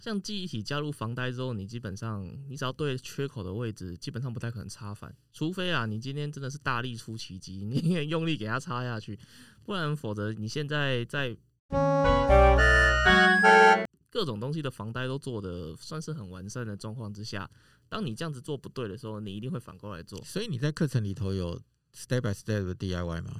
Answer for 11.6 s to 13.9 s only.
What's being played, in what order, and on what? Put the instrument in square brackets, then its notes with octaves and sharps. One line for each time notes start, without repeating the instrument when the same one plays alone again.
[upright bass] D#3 C4 [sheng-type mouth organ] C#4
[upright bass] F1 B3 [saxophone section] B4 C#5
[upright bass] B1 [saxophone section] G3 [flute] G5
[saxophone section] A2 [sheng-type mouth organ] D#5 F6 F#6 [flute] A6
[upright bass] F#3 G#3 [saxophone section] F#4 [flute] G#6
[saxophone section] F#2 A2 A3 [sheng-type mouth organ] A4 G5 F6